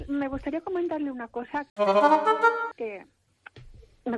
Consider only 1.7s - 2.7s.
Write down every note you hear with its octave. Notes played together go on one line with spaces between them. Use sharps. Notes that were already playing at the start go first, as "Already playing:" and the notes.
G#3
G3
G#3
D4
D#4
A4
A#4